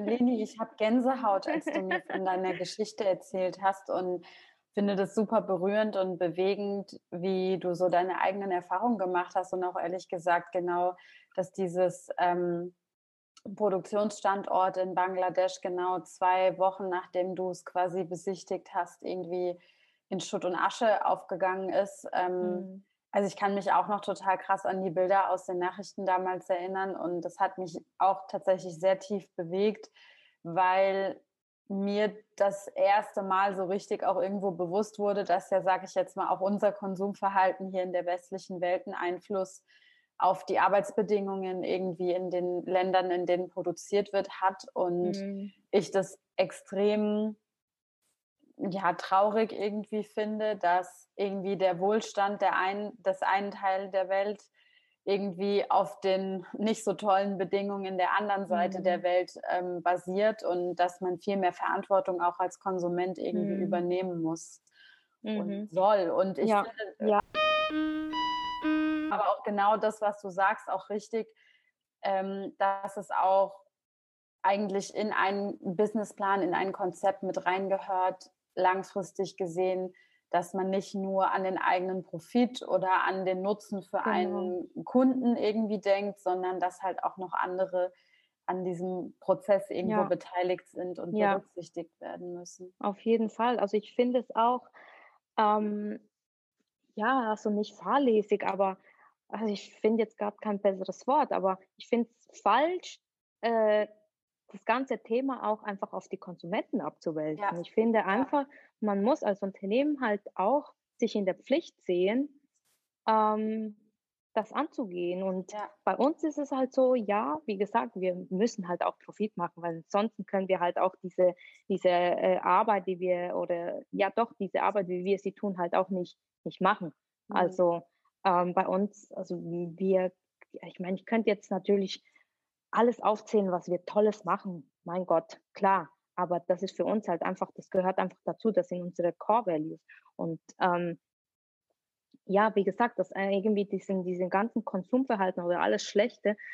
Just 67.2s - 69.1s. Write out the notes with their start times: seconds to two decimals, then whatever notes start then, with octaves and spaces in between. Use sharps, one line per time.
67.36 D#5
67.73 D#4
68.12 B5
68.62 D#4